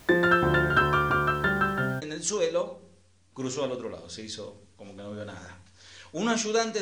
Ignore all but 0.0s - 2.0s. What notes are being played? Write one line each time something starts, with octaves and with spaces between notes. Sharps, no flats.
F3 A6
F6 A6
E6 G6
D2
F6 A6
F6
D2 E6 G6
D6 F6
D2 D6 F6
E6 G6
G3 F6 A6
E6 G6
C3 F6 A6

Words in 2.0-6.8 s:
en el suelo, cruzó al otro lado, se hizo como que no vio nada. Un ayudante